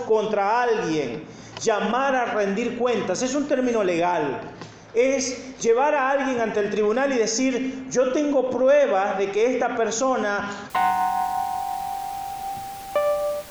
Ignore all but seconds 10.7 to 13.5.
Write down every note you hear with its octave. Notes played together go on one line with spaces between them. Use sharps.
F#5 G5 A#5 C6
D5